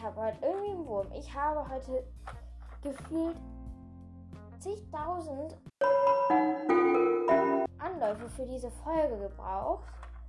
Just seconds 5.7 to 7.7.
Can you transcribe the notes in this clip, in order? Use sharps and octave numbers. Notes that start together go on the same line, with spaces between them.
C#5 B5
B5
D#4 F#5
C#4 F4 A4 G5
A#4
C#4 G4 E5 B5